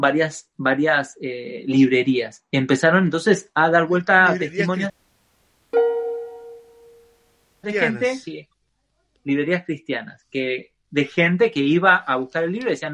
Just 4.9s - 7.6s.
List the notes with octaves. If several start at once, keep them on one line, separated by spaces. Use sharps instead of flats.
A#4 F#5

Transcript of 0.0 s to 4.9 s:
varias, varias eh, librerías. empezaron entonces a dar vuelta a testimonios